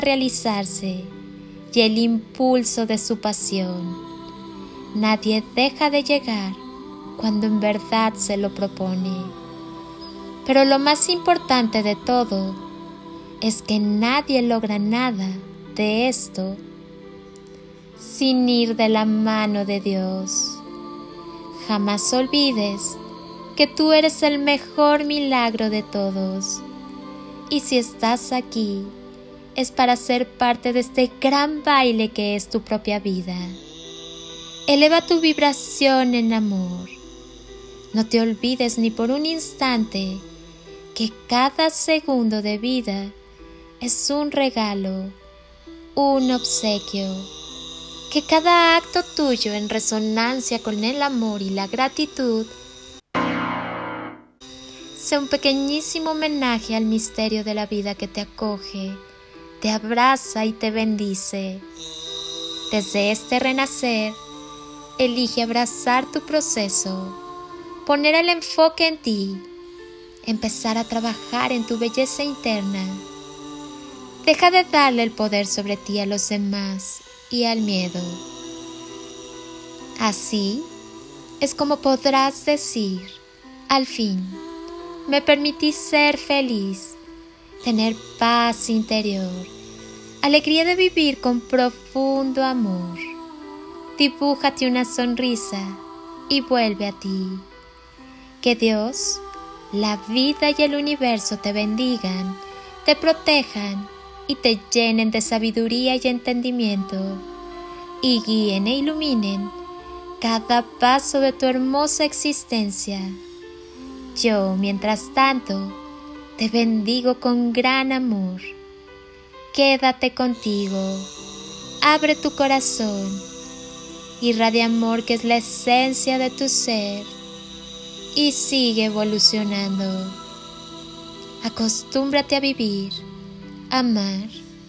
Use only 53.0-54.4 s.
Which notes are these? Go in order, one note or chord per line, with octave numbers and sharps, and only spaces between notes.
A#1 F2 B3 C#4 D#4 C6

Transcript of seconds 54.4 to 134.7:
sea un pequeñísimo homenaje al misterio de la vida que te acoge, te abraza y te bendice. Desde este renacer, elige abrazar tu proceso, poner el enfoque en ti, empezar a trabajar en tu belleza interna. Deja de darle el poder sobre ti a los demás y al miedo. Así es como podrás decir, al fin, me permití ser feliz, tener paz interior, alegría de vivir con profundo amor. Dibújate una sonrisa y vuelve a ti. Que Dios, la vida y el universo te bendigan, te protejan y te llenen de sabiduría y entendimiento, y guíen e iluminen cada paso de tu hermosa existencia. Yo, mientras tanto, te bendigo con gran amor. Quédate contigo, abre tu corazón, irradia amor que es la esencia de tu ser y sigue evolucionando. Acostúmbrate a vivir, amar